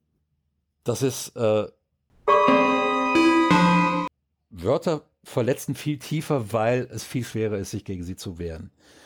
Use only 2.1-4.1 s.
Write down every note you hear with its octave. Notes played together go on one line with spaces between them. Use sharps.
G#4 D5 B5 C#6 D#6
C4 D5
E4
F3 D4 C5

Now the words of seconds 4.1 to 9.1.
Wörter verletzen viel tiefer, weil es viel schwerer ist, sich gegen sie zu wehren.